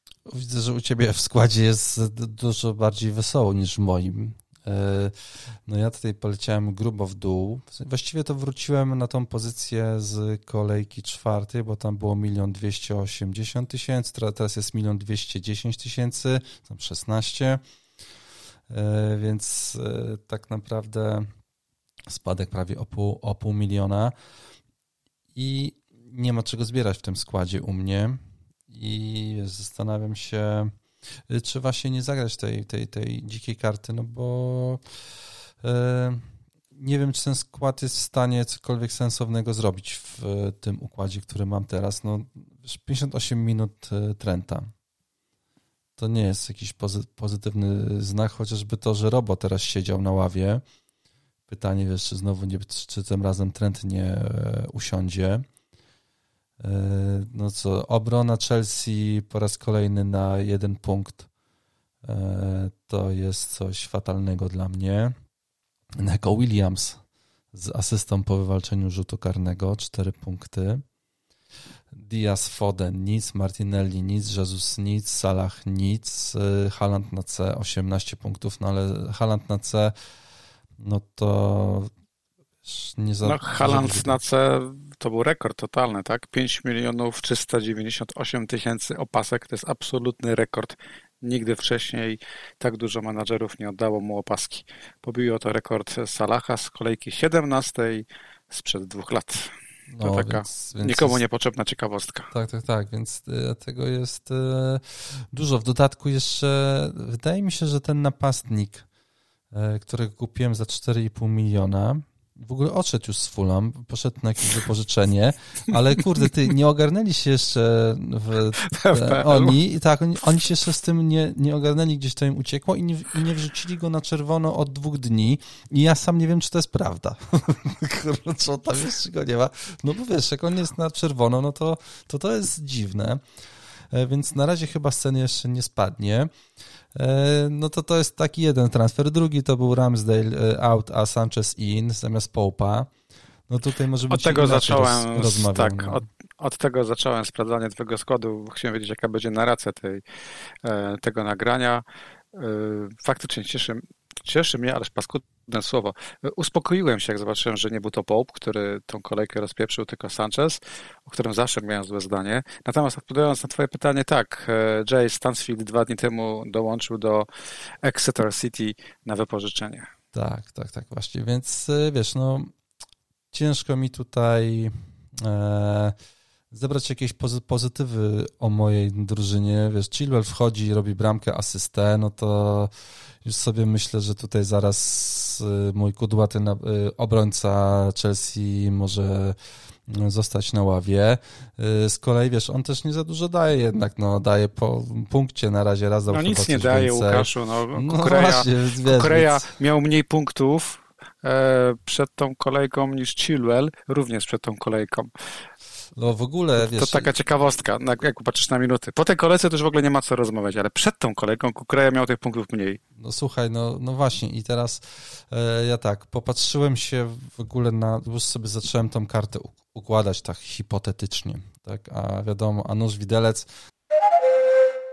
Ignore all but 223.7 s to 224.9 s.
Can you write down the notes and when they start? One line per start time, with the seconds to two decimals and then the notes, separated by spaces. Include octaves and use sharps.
223.91 D#5
224.01 G#5
224.11 F5
224.21 C5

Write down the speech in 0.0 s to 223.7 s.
widzę, że u ciebie w składzie jest dużo bardziej wesoło niż w moim. E, no ja tutaj poleciałem grubo w dół. Właściwie to wróciłem na tą pozycję z kolejki czwartej, bo tam było milion dwieście osiemdziesiąt tysięcy, teraz jest milion dwieście dziesięć tysięcy, tam 16, e, więc e, tak naprawdę spadek prawie o pół, o pół miliona. I nie ma czego zbierać w tym składzie u mnie. I zastanawiam się, Y, czy właśnie nie zagrać tej, tej, tej dzikiej karty, no bo e, nie wiem, czy ten skład jest w stanie cokolwiek sensownego zrobić w tym układzie, który mam teraz. No, 58 minut Trenta. To nie jest jakiś pozytywny znak, chociażby to, że Robo teraz siedział na ławie. Pytanie, wiesz, czy znowu nie, czy tym razem Trent nie usiądzie. E, no co, obrona Chelsea po raz kolejny na jeden punkt. E, to jest coś fatalnego dla mnie. Neko Williams z asystą po wywalczeniu rzutu karnego, cztery punkty. Diaz Foden nic, Martinelli nic, Jesus nic, Salah nic, e, Haland na C 18 punktów, no ale Haland na C no to nie za... No Haland na C to był rekord totalny, tak? 5 milionów 398 tysięcy opasek to jest absolutny rekord. Nigdy wcześniej tak dużo menadżerów nie oddało mu opaski. Pobiło to rekord Salaha z kolejki 17 sprzed dwóch lat. To no, taka więc, więc nikomu jest, niepotrzebna ciekawostka. Tak, tak, tak, więc e, tego jest e, dużo. W dodatku jeszcze wydaje mi się, że ten napastnik, e, którego kupiłem za 4,5 miliona, w ogóle odszedł już z Fulham, poszedł na jakieś wypożyczenie, ale kurde, ty nie ogarnęli się jeszcze w, te, oni, tak, oni, oni, się jeszcze z tym nie, nie ogarnęli, gdzieś to im uciekło i nie, i nie wrzucili go na czerwono od dwóch dni i ja sam nie wiem, czy to jest prawda. Co tam jeszcze go nie ma? No bo wiesz, jak on jest na czerwono, no to to, to jest dziwne, e, więc na razie chyba sceny jeszcze nie spadnie. E, no to to jest taki jeden transfer. Drugi to był Ramsdale e, out, a Sanchez in zamiast Popa. No tutaj może być Od tego zacząłem, roz, tak, no. od, od, tego zacząłem sprawdzanie twojego składu. Chciałem wiedzieć, jaka będzie narracja tej, e, tego nagrania. Faktycznie cieszy, cieszy mnie, ależ paskudne słowo. Uspokoiłem się, jak zobaczyłem, że nie był to Pope, który tą kolejkę rozpieprzył, tylko Sanchez, o którym zawsze miałem złe zdanie. Natomiast odpowiadając na twoje pytanie, tak, e, Jay Stansfield dwa dni temu dołączył do Exeter City na wypożyczenie. Tak, tak, tak, właśnie. Więc e, wiesz, no ciężko mi tutaj e, zebrać jakieś pozytywy o mojej drużynie. Wiesz, Chilwell wchodzi, robi bramkę, asystę, no to już sobie myślę, że tutaj zaraz y, mój kudłaty y, obrońca Chelsea może y, zostać na ławie. Z kolei, wiesz, on też nie za dużo daje jednak, no, daje po punkcie na razie raz No nic nie daje, więcej. Łukaszu, no, no właśnie, wiesz, Kukureja więc... miał mniej punktów e, przed tą kolejką niż Chilwell, również przed tą kolejką. No w ogóle, wiesz... To taka ciekawostka, jak patrzysz na minuty. Po tej kolejce to już w ogóle nie ma co rozmawiać, ale przed tą kolejką Kukureja miał tych punktów mniej. No słuchaj, no, no właśnie i teraz e, ja tak, popatrzyłem się w ogóle na, już sobie zacząłem tą kartę układać tak hipotetycznie, tak, a wiadomo, a nóż widelec,